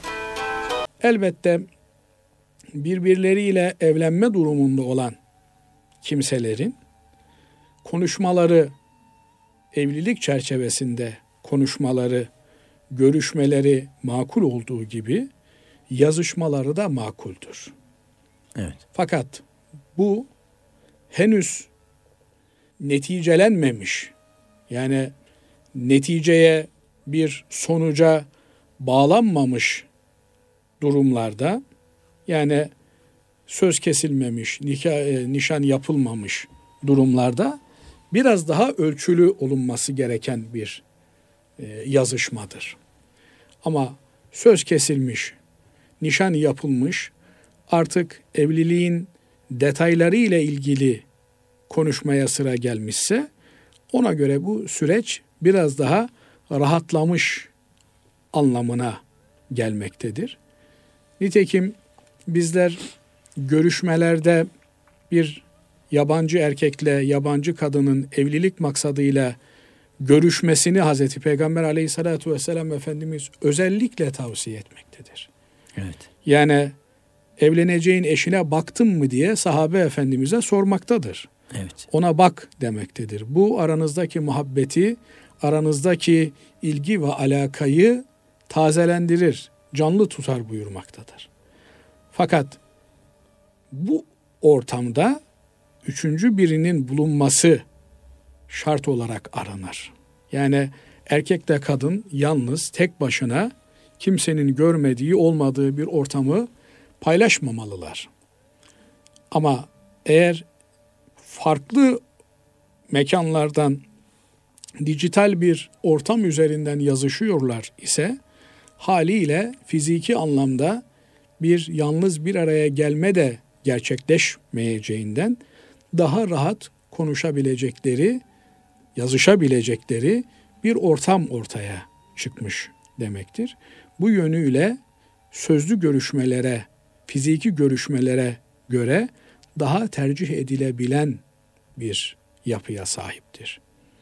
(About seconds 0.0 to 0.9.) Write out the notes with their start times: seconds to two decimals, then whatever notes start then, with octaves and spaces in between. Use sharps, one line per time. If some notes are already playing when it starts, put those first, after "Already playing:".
0.04 A3 C4 E4
0.36 A3 C4 E4
0.69 F#4 B4 D#5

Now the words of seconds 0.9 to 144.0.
elbette birbirleriyle evlenme durumunda olan kimselerin konuşmaları evlilik çerçevesinde konuşmaları, görüşmeleri makul olduğu gibi yazışmaları da makuldür. Evet. Fakat bu henüz neticelenmemiş. Yani neticeye bir sonuca bağlanmamış durumlarda yani söz kesilmemiş, nikah, e, nişan yapılmamış durumlarda biraz daha ölçülü olunması gereken bir e, yazışmadır. Ama söz kesilmiş, nişan yapılmış, artık evliliğin detayları ile ilgili konuşmaya sıra gelmişse ona göre bu süreç biraz daha rahatlamış anlamına gelmektedir. Nitekim bizler görüşmelerde bir yabancı erkekle yabancı kadının evlilik maksadıyla görüşmesini Hazreti Peygamber aleyhissalatu vesselam Efendimiz özellikle tavsiye etmektedir. Evet. Yani evleneceğin eşine baktın mı diye sahabe efendimize sormaktadır. Evet. Ona bak demektedir. Bu aranızdaki muhabbeti, aranızdaki ilgi ve alakayı tazelendirir, canlı tutar buyurmaktadır. Fakat bu ortamda üçüncü birinin bulunması şart olarak aranır. Yani erkekle kadın yalnız tek başına kimsenin görmediği olmadığı bir ortamı paylaşmamalılar. Ama eğer farklı mekanlardan dijital bir ortam üzerinden yazışıyorlar ise haliyle fiziki anlamda bir yalnız bir araya gelme de gerçekleşmeyeceğinden daha rahat konuşabilecekleri, yazışabilecekleri bir ortam ortaya çıkmış demektir. Bu yönüyle sözlü görüşmelere, fiziki görüşmelere göre daha tercih edilebilen bir yapıya sahiptir.